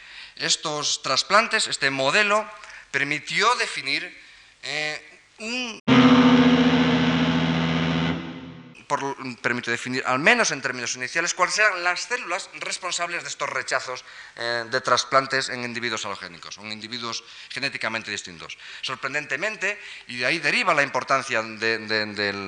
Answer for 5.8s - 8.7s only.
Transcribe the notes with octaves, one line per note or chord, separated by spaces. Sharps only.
E2 C3 A#3 B3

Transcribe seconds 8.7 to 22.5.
permite definir, al menos en términos iniciales, cuáles eran las células responsables de estos rechazos eh, de trasplantes en individuos halogénicos, en individuos genéticamente distintos. Sorprendentemente, y de ahí deriva la importancia de,